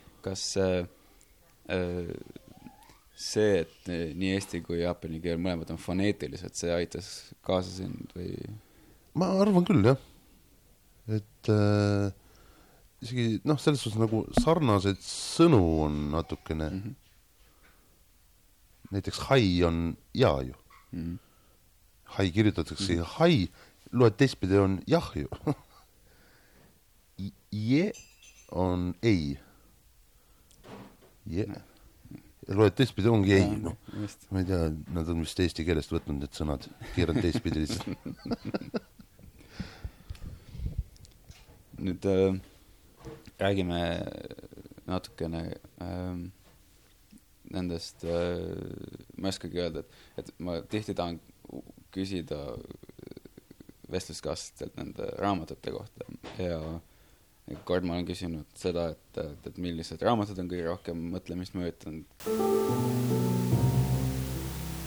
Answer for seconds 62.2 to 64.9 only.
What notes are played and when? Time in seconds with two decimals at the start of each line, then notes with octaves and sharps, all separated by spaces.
62.26 A3 A4
62.39 G4
62.52 A4
62.69 B2
63.10 F#3 A4
63.52 C2
63.93 C4
64.34 E3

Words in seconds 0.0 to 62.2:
kas äh, äh, see, et nii eesti kui jaapani keel mõlemad on foneetilised, see aitas kaasa sind või? ma arvan küll, jah. Et äh, isegi noh, selles suhtes nagu sarnaseid sõnu on natukene mm. -hmm. näiteks hai on ja ju mm. -hmm. hai kirjutatakse mm -hmm. hai, loed teistpidi on jah ju Je on ei. Je loed teistpidi, ongi ei, noh. ma ei tea, nad on vist eesti keelest võtnud need sõnad, keeranud teistpidi lihtsalt nüüd äh, räägime natukene äh, nendest äh,, ma ei oskagi öelda, et, et ma tihti tahan küsida vestluskaaslastelt nende raamatute kohta ja äh, kord ma olen küsinud seda, et, et, et millised raamatud on kõige rohkem mõtlemist mõjutanud,